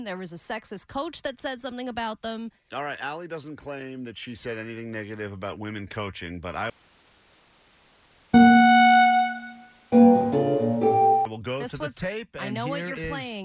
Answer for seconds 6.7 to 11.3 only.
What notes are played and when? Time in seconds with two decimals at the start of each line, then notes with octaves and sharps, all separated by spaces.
8.34 A#3 F#5
9.92 G3 A#3 B4 G5
10.15 D#2 B2
10.32 C#3 D4 F4 A4
10.59 A#2
10.81 G4 A4 G5